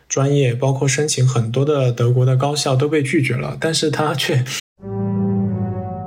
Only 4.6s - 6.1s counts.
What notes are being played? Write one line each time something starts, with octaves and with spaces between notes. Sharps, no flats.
A1 G2 G3
F#3